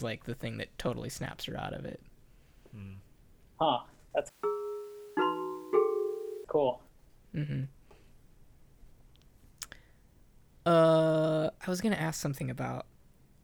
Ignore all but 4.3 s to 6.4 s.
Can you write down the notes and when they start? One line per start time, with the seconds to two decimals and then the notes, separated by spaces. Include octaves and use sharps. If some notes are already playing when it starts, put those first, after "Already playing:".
4.43 G#4 A#5 E6
5.17 D#4 F#4 B4 A#5 C6
5.73 F#4 G#4 A4 G5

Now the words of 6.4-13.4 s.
cool. Mhm. Uh I was going to ask something about